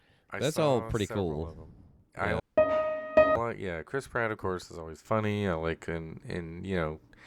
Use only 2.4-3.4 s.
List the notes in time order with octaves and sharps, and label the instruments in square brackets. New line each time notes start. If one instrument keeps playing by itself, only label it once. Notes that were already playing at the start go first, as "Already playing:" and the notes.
[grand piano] D#5
D#5